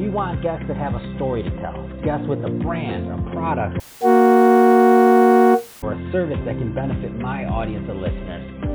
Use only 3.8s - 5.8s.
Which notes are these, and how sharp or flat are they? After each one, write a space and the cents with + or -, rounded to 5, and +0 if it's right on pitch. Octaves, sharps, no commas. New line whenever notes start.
A#3 +0 F#4 +0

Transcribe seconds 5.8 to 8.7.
or a service that can benefit my audience of listeners.